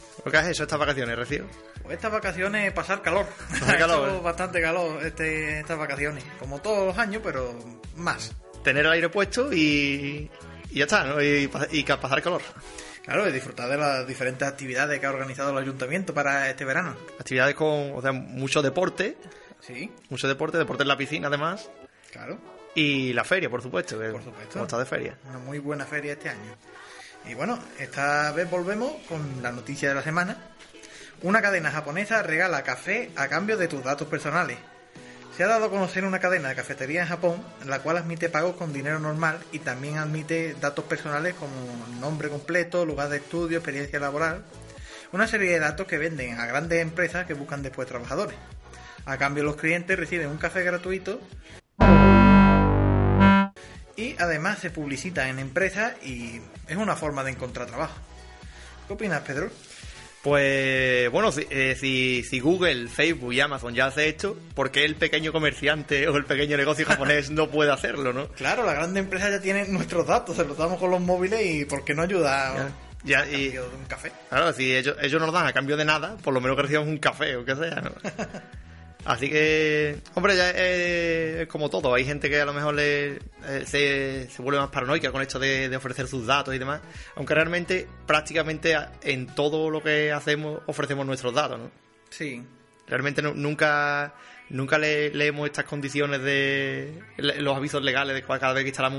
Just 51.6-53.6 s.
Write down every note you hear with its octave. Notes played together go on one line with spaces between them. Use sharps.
G1 G3
G3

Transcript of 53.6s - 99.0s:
y además se publicita en empresas y es una forma de encontrar trabajo. ¿Qué opinas, Pedro? Pues bueno, si, eh, si, si Google, Facebook y Amazon ya hace esto, ¿por qué el pequeño comerciante o el pequeño negocio japonés no puede hacerlo, no? Claro, las grandes empresas ya tienen nuestros datos, se los damos con los móviles y ¿por qué no ayuda Ya, y- de un café? Claro, si ellos, ellos nos dan a cambio de nada, por lo menos que recibamos un café o que sea, ¿no? Así que, hombre, ya es, como todo. Hay gente que a lo mejor le, eh, se, se vuelve más paranoica con esto de, de ofrecer sus datos y demás. Aunque realmente, prácticamente en todo lo que hacemos, ofrecemos nuestros datos, ¿no? Sí, Realmente nu- nunca nunca le- leemos estas condiciones de le- los avisos legales de cada vez que instalamos